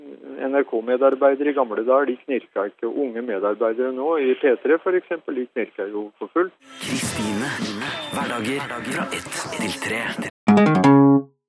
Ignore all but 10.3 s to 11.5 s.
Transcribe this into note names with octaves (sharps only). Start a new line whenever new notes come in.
G#2
G#3
D#3
F#2
C#3